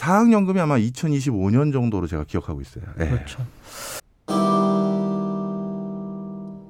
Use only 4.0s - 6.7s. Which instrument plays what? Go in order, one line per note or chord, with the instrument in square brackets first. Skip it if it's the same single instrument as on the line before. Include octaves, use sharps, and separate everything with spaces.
[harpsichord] D#3 G3 B3 E4 G4